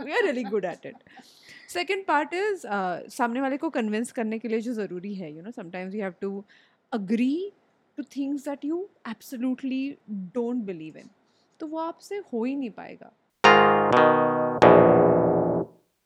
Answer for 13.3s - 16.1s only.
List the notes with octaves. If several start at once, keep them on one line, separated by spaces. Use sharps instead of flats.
G#2 D#3 G#3 F4 A#5
B2 D#3
A#1 E2 B2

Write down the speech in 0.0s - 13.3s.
are really good at it second part is सामने वाले को कन्विंस करने के लिए जो ज़रूरी है you know sometimes you have to agree to things that you absolutely don't believe in तो वो आपसे हो ही नहीं पाएगा।